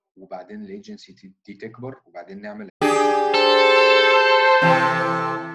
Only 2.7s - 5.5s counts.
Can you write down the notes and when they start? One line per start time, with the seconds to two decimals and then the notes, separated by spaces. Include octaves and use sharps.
2.81 D4 G4 G#4
3.34 A4 C5
4.62 C3 E3 C4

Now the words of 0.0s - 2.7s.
وبعدين الايجنسي دي تكبر وبعدين نعمل